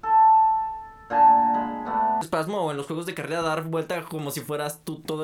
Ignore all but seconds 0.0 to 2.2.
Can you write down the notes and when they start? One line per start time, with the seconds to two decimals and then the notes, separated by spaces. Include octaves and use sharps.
0.03 A4
1.10 A#2 D3 G#5 A5
1.54 G#3 B5
1.85 A3 B3 D4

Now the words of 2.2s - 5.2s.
espasmo? O en los juegos de carrera dar vuelta como si fueras tú todo